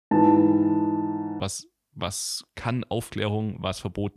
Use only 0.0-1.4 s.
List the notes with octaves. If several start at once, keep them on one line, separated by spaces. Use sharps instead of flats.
G#2 E3 A5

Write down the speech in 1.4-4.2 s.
was, was kann Aufklärung, was Verbot